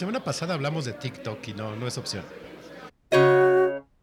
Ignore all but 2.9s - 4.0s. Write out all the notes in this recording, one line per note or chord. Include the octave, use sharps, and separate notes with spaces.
C#3 F#4 C#5 D#5